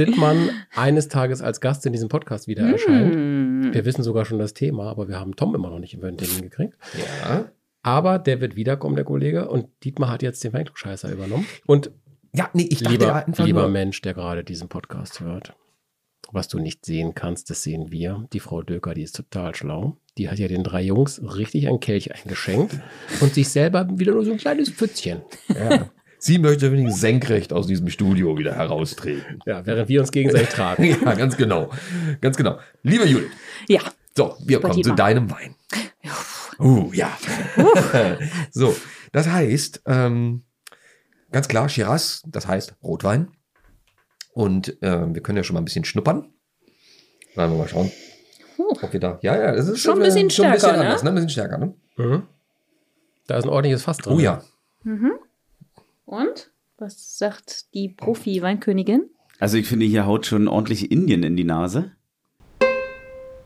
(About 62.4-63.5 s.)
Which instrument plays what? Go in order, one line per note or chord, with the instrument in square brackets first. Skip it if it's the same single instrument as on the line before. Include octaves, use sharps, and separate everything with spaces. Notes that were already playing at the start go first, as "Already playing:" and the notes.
[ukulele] C5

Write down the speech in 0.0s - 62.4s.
Dittmann eines Tages als Gast in diesem Podcast wieder mhm. erscheint. Wir wissen sogar schon das Thema, aber wir haben Tom immer noch nicht in den Termin gekriegt. Ja. Aber der wird wiederkommen, der Kollege. Und Dietmar hat jetzt den Weinklugscheißer übernommen. Und ja, nee, ich lieber, lieber nur. Mensch, der gerade diesen Podcast hört. Was du nicht sehen kannst, das sehen wir. Die Frau Döker, die ist total schlau. Die hat ja den drei Jungs richtig einen Kelch eingeschenkt und sich selber wieder nur so ein kleines Pfützchen. Ja. Sie möchte wenigstens senkrecht aus diesem Studio wieder heraustreten. Ja, während wir uns gegenseitig tragen. ja, ganz genau. Ganz genau. Liebe Judith. Ja. So, wir kommen zu deinem Wein. Uh, ja. so, das heißt, ähm, ganz klar, Shiraz, das heißt Rotwein. Und äh, wir können ja schon mal ein bisschen schnuppern. Wollen wir mal schauen. Ob wir da. Ja, ja, das ist schon ein bisschen stärker. Ein bisschen ne? anders, ne? Ein bisschen stärker, ne? Mhm. Da ist ein ordentliches Fass drin. Oh ja. Mhm. Und? Was sagt die Profi-Weinkönigin? Also ich finde, hier haut schon ordentlich Indien in die Nase.